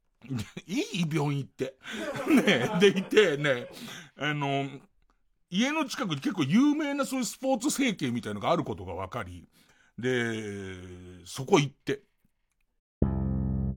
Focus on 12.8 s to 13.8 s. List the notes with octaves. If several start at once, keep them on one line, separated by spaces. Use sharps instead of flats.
C2 F2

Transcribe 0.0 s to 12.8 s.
いい病院行って。ねでいて、ね、あの、家の近くに結構有名なそういうスポーツ整形みたいのがあることが分かり、で、そこ行って。